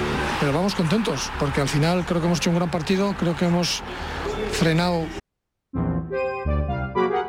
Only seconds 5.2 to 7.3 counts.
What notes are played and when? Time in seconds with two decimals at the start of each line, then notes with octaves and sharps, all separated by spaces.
5.73 A#1 E2 C4
6.10 G4 C5 D#7
6.45 D2 D5
6.68 C2 G3 F5
6.95 F#3 A#3 F#4 G#4 B5 D6
7.08 G4 G#4 A#4 F#5